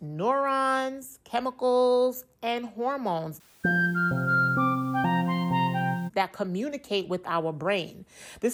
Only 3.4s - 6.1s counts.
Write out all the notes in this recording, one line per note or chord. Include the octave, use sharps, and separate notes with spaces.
F3 G6
F6
C3
F6
C4 D6
G5
F3 A#5
C6
C3 A#5
G5